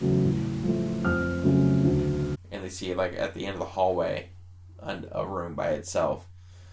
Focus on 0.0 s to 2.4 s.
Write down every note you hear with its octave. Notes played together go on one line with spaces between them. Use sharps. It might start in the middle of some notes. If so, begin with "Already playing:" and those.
Already playing: E2 C#3 F#3 A3
A2
F3 A3
F2 F6
C#3 F#3 A3
D2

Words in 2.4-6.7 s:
and they see like at the end of the hallway a room by itself